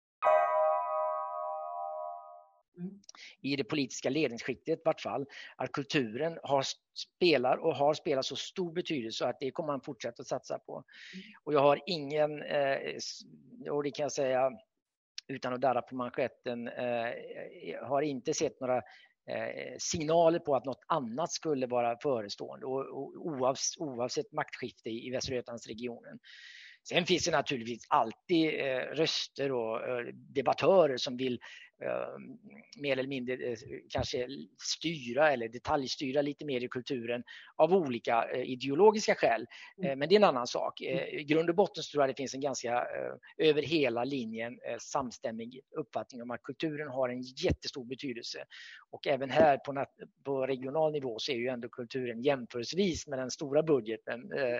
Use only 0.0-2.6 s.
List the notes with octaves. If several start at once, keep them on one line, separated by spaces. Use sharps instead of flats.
D#5 F5 G5 B5 C#6 D#6